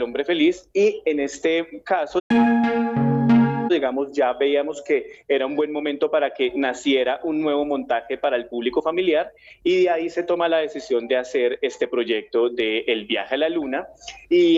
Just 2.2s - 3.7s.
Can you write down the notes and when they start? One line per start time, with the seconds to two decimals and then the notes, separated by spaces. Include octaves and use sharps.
2.30 A#3 G#5
2.64 A#3
2.96 C#3
3.29 A#3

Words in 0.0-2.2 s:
hombre feliz y en este caso,